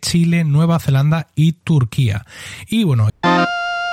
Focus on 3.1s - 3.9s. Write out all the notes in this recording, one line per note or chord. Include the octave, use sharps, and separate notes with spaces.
F3 C4 D#4 A5
F5